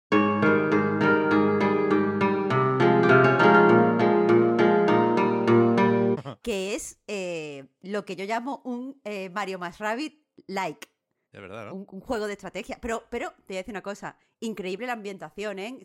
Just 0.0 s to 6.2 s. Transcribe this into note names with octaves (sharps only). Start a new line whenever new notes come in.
G#2 C#5
D#3 G3 C5
G#2 C5
D#3 G3 A#4
G#2 G#4
G3 G#4
G#2 G4
G3
C3
F3 G#3
G4
C3 F4
C#4
F3 G#3 D#4
F4
A#2
F3 G#3
A#2
F3 G#3
A#2 D#4
G3
A#2
G3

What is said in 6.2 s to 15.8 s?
que es eh, lo que yo llamo un eh, Mario más Rabbit like De verdad, ¿no? un, un juego de estrategia. Pero, pero te voy a decir una cosa, increíble la ambientación, ¿eh?